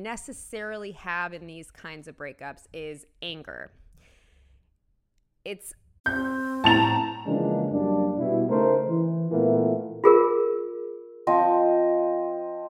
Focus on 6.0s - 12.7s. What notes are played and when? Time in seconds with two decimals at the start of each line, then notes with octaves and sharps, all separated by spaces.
6.06 C4 G6
6.64 A2 A5 A#5 A6 F7
7.26 C#3 E3 F3 G#3 A#3 D4
7.70 F#2 G3 A#3 D4
8.18 B2 G3 E4
8.49 C#3 A3 D#4 A#4 C5
8.89 E3
9.31 A#2 E3 A3 B3 F4 A#4
10.04 F4 G#4 A#4
11.27 F3 C4 D#5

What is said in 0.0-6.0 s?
necessarily have in these kinds of breakups is anger. It's